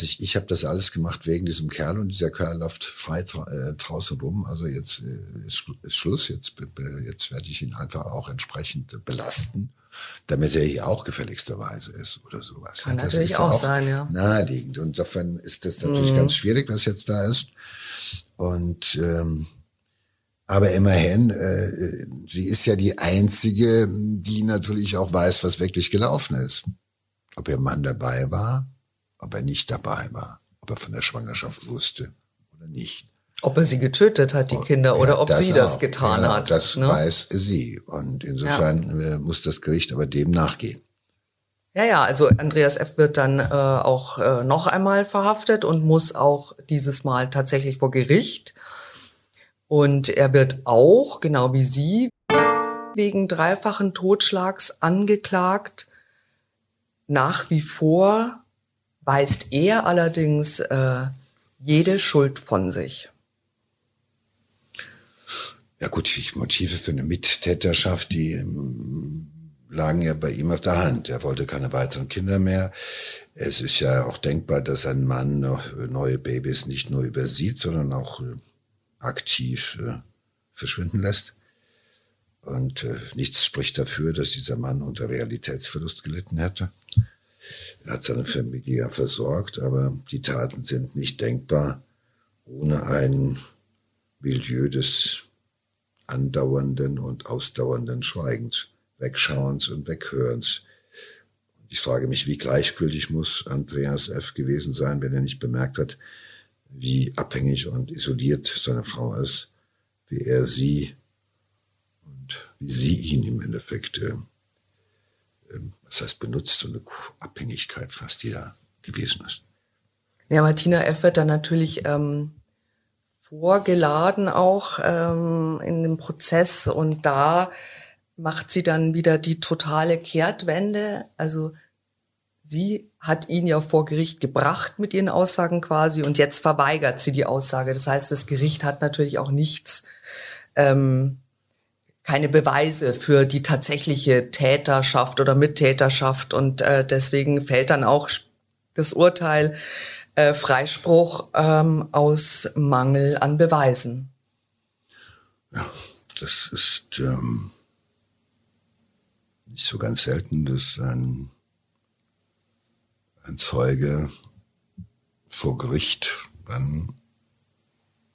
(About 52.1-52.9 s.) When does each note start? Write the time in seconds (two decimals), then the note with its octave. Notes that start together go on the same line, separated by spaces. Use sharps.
52.30 A4
52.34 D4
52.38 A#3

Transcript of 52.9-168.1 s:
wegen dreifachen Totschlags angeklagt. Nach wie vor weist er allerdings äh, jede Schuld von sich. Ja gut, die Motive für eine Mittäterschaft, die ähm, lagen ja bei ihm auf der Hand. Er wollte keine weiteren Kinder mehr. Es ist ja auch denkbar, dass ein Mann neue Babys nicht nur übersieht, sondern auch äh, aktiv äh, verschwinden lässt. Und äh, nichts spricht dafür, dass dieser Mann unter Realitätsverlust gelitten hätte. Er hat seine Familie versorgt, aber die Taten sind nicht denkbar ohne ein Milieu des andauernden und ausdauernden Schweigens, Wegschauens und Weghörens. Ich frage mich, wie gleichgültig muss Andreas F. gewesen sein, wenn er nicht bemerkt hat, wie abhängig und isoliert seine Frau ist, wie er sie und wie sie ihn im Endeffekt äh, was heißt benutzt, so eine Abhängigkeit fast, die da gewesen ist. Ja, Martina F. wird dann natürlich ähm, vorgeladen auch ähm, in dem Prozess und da macht sie dann wieder die totale Kehrtwende. Also sie hat ihn ja vor Gericht gebracht mit ihren Aussagen quasi und jetzt verweigert sie die Aussage. Das heißt, das Gericht hat natürlich auch nichts, ähm, keine Beweise für die tatsächliche Täterschaft oder Mittäterschaft und äh, deswegen fällt dann auch das Urteil äh, Freispruch ähm, aus Mangel an Beweisen. Ja, das ist ähm, nicht so ganz selten, dass ein, ein Zeuge vor Gericht dann